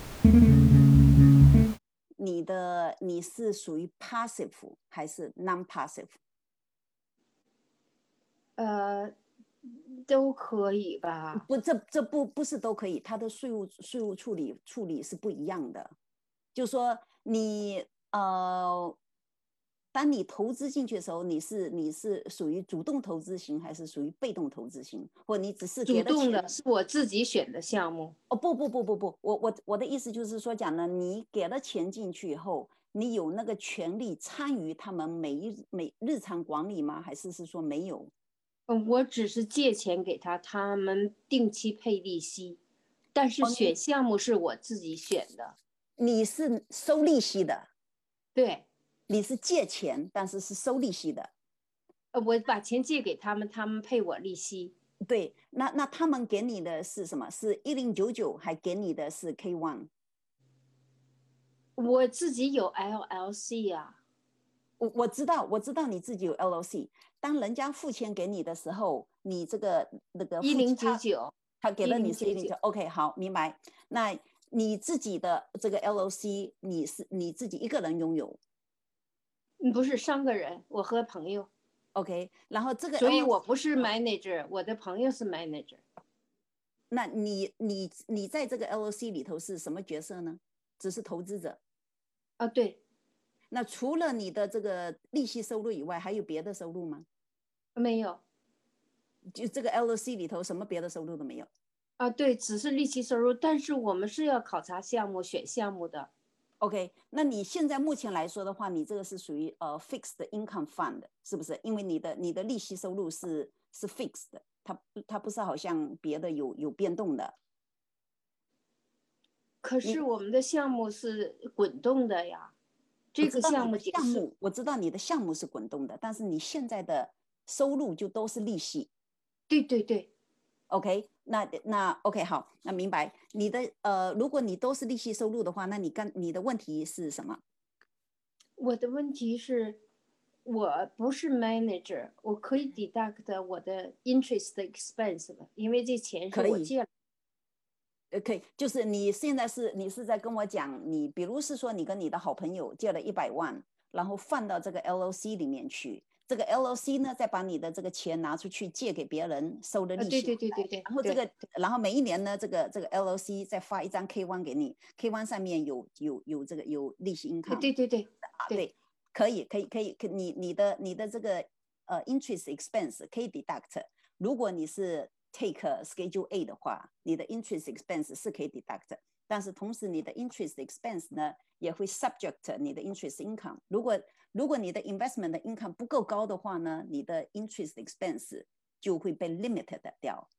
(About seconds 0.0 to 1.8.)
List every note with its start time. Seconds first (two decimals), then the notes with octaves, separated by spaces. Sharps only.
0.25 D#2 A3
0.33 A#3
0.42 A3
0.48 C#3
0.71 C#3
0.94 C#2
1.17 C#3
1.41 C#2
1.54 A3